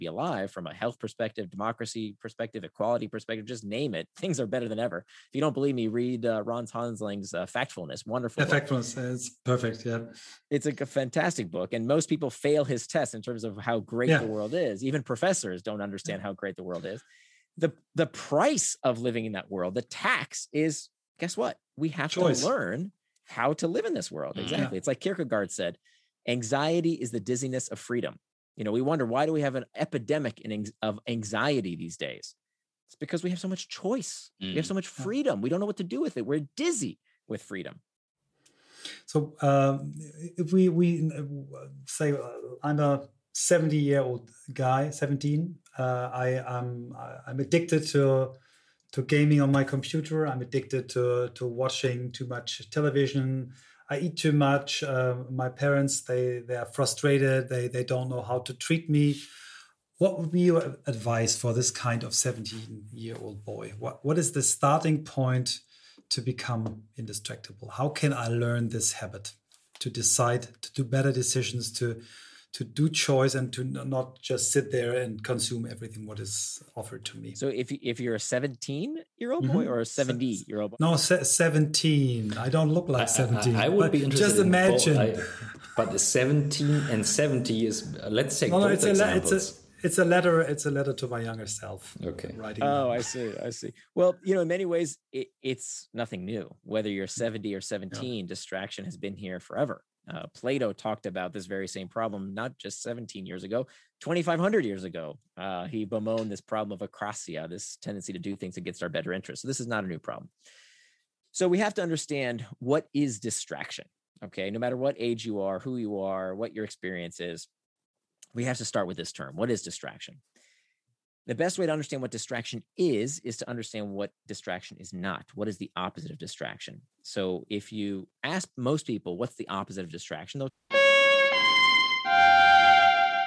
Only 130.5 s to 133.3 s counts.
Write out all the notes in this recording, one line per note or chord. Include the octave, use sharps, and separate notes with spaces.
C#5
C6
F5 G5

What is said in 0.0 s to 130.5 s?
be alive from a health perspective, democracy perspective, equality perspective. Just name it. Things are better than ever. If you don't believe me, read uh, Hans Rosling's uh, Factfulness. Wonderful. Yeah, Factfulness is perfect. Yeah, it's a, a, fantastic book, and most people fail his test in terms of how great yeah. the world is. Even professors don't understand how great the world is. The the price of living in that world, the tax is guess what? We have Choice. to learn how to live in this world. Mm-hmm. Exactly. Yeah. It's like Kierkegaard said, anxiety is the dizziness of freedom. You know, we wonder why do we have an epidemic in, of anxiety these days? It's because we have so much choice. Mm. We have so mm. much freedom. We don't know what to do with it. We're dizzy with freedom. So, um, if we we say uh, I'm a 70 year old guy, 17, uh, I am I'm addicted to to gaming on my computer. I'm addicted to to watching too much television. I eat too much. Uh, my parents they they are frustrated. They they don't know how to treat me. What would be your advice for this kind of 17 year old boy? What what is the starting point to become indistractable? How can I learn this habit to decide to do better decisions to to do choice and to not just sit there and consume everything what is offered to me. So if if you're a 17 year old boy mm-hmm. or a 70 year old boy? No, se- 17. I don't look like 17. I, I, I would be interested. Just imagine. In but the 17 and 70 is let's take no, no, it's examples. A, it's a, it's a letter. It's a letter to my younger self. Okay. Writing. Oh, I see. I see. Well, you know, in many ways, it, it's nothing new. Whether you're 70 or 17, yeah. distraction has been here forever. Uh, Plato talked about this very same problem not just 17 years ago, 2,500 years ago. Uh, he bemoaned this problem of akrasia, this tendency to do things against our better interest. So this is not a new problem. So we have to understand what is distraction. Okay, no matter what age you are, who you are, what your experience is, we have to start with this term. What is distraction? The best way to understand what distraction is, is to understand what distraction is not. What is the opposite of distraction? So if you ask most people, what's the opposite of distraction? They'll